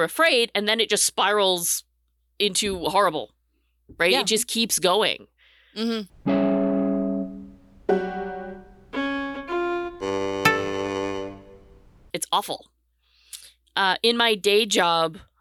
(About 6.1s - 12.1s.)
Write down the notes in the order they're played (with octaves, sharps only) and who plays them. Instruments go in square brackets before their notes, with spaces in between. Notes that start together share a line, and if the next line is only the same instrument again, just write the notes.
[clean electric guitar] G3 C#4 G#4 C#5 E5
[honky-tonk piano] F#3 G3 F#4 G4
[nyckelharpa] C#4
F4
[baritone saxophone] G2
[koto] A4